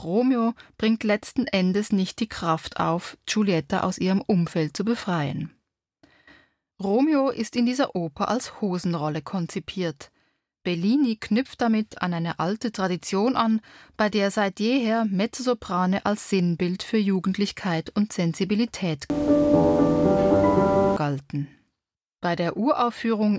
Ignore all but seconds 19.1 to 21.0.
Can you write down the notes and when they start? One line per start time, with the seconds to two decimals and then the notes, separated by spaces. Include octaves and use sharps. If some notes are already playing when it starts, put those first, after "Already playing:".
Already playing: E2 D4
19.28 D4
19.53 E2
19.79 D4
20.05 G3
20.31 G2
20.43 B5
20.57 G3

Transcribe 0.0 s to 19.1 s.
Romeo bringt letzten Endes nicht die Kraft auf, Giulietta aus ihrem Umfeld zu befreien. Romeo ist in dieser Oper als Hosenrolle konzipiert. Bellini knüpft damit an eine alte Tradition an, bei der seit jeher Mezzosoprane als Sinnbild für Jugendlichkeit und Sensibilität